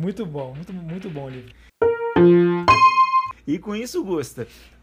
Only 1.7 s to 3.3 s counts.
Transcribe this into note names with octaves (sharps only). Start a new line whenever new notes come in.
A#4
F3
C6 D#7